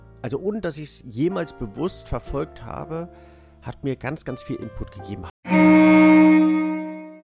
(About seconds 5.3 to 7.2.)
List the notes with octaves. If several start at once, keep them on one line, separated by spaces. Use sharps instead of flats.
F#3 D#4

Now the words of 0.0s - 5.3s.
also ohne dass ich es jemals bewusst verfolgt habe, hat mir ganz, ganz viel Input gegeben.